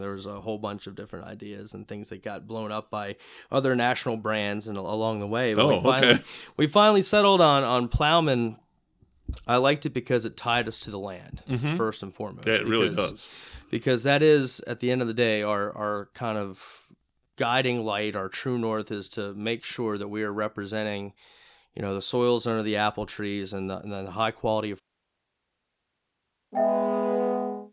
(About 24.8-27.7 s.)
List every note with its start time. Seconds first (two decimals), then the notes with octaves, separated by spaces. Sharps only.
26.55 G#3 B3 E5 G5